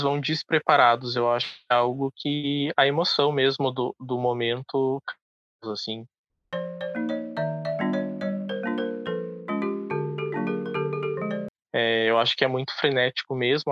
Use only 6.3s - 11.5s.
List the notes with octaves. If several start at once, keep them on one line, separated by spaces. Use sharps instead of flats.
F3 C5 D5
C5 D5
A#3 D#4
C#5 D#5
D#3 D5 E5
D5 E5
G3 B3 D4 F4
C#5 D#5
G3 C#5 D#5
A#4 C5
A#3 D4 F4
A#4 C5
F3 A4 B4
G#3 C#4 F4
F4 G4
D3 F#4 G#4
G4 A4
F#3 A#3 D4 F4
G#4 A#4
A#4
D3 G4 A4
G#4
G4 A4
F3 G#3
C5 D5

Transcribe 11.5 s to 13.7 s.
é, eu acho que é muito frenético mesmo